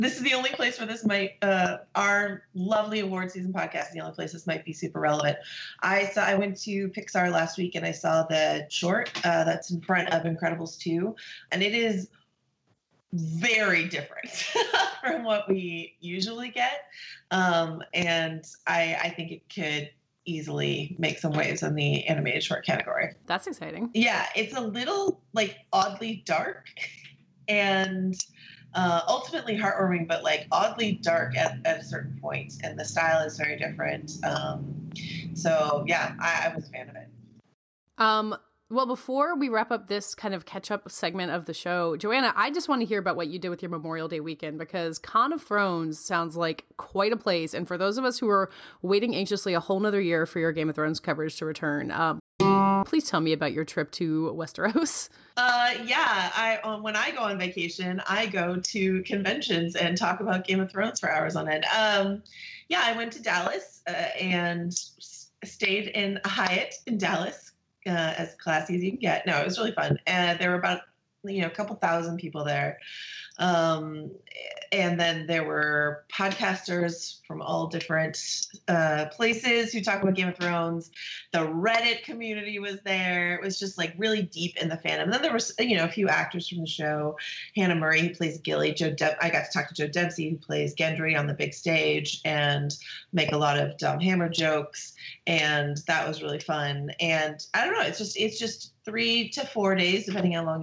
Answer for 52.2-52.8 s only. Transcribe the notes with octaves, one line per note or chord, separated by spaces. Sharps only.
G3